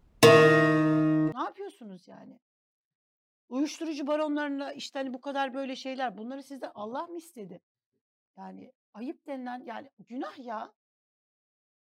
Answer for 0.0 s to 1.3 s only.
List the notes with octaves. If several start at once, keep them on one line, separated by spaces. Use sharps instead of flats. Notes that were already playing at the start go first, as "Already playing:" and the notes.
D#3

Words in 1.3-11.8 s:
Ne yapıyorsunuz yani? Uyuşturucu baronlarına işte hani bu kadar böyle şeyler bunları sizden Allah mı istedi? Yani ayıp denilen yani günah ya.